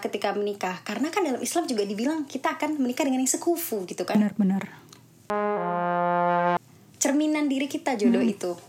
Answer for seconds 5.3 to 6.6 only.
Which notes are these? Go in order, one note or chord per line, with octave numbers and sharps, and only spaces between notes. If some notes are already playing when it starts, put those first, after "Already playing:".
Already playing: G#3
F3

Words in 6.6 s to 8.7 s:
cerminan diri kita jodoh hmm. itu